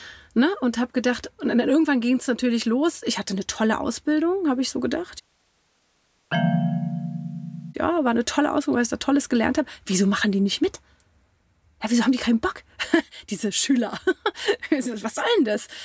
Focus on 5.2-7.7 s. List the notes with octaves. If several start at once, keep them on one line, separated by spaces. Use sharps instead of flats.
D3 E3 F3 G3 A#3